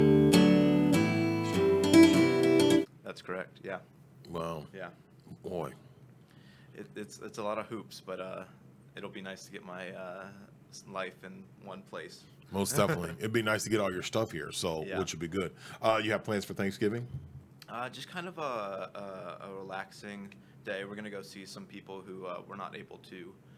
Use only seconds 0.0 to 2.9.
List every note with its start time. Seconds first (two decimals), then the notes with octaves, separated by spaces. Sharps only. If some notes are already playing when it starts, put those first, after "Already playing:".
Already playing: D2 D3 G3
0.32 D2 D3 F#3 B3 D4
0.93 A2 E3 B3 E4
1.53 F#2 E3 G3 C4
1.84 D4
1.93 E4
2.03 D4
2.13 C3 E3 G3 B3 E4
2.43 E4
2.60 D4
2.70 E4